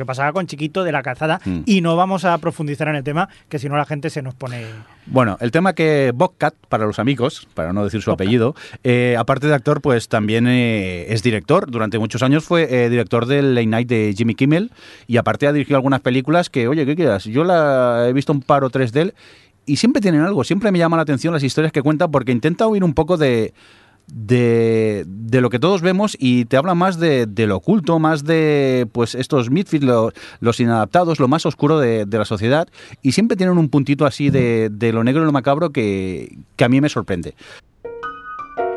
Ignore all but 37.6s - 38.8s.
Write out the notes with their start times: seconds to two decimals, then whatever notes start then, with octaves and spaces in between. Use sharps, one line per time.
37.85 A#4
38.03 D#6 F#6
38.39 D6
38.57 F#4 A#4 E5 F5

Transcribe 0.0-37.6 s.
que pasaba con Chiquito de la calzada, Mm. y no vamos a profundizar en el tema, que si no la gente se nos pone. Bueno, el tema que Bobcat, para los amigos, para no decir su Bobcat. apellido, eh, aparte de actor, pues también eh, es director. Durante muchos años fue eh, director del Late Night de Jimmy Kimmel y aparte ha dirigido algunas películas que, oye, ¿qué quieras? Yo la he visto un par o tres de él y siempre tienen algo, siempre me llama la atención las historias que cuenta porque intenta oír un poco de... De, de lo que todos vemos y te habla más de, de lo oculto, más de pues estos misfits, lo- los inadaptados, lo más oscuro de, de la sociedad y siempre tienen un puntito así de, de lo negro y lo macabro que, que a mí me sorprende.